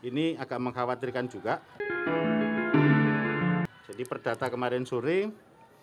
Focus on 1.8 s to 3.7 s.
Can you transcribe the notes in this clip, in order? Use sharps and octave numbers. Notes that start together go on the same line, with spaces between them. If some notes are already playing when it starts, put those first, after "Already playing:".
Already playing: G#4
F4
E3 D4
A3
G#4
F4
D3 D4
A3
G#4
F4
F3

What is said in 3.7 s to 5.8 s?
Jadi perdata kemarin sore